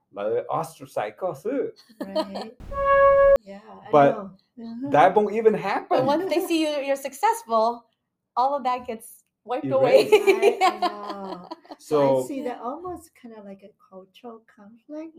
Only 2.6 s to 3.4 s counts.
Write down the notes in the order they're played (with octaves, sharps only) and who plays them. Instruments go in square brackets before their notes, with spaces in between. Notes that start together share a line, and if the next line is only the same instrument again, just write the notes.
[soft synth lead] C#5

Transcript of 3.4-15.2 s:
Yeah. but uh-huh. that won't even happen. But once they see you, you're successful, all of that gets wiped Erased. away. I, I so I see that almost kind of like a cultural conflict.